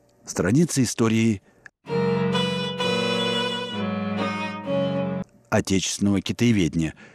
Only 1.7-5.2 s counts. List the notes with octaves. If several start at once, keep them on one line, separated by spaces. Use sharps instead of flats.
F#2 C#3 E3 G#3 A#4
B4
A#2 F#3 B4
G#2 F#3
D#4
F#2 C#3 E3 G#3 C#4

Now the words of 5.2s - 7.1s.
отечественного китаеведения».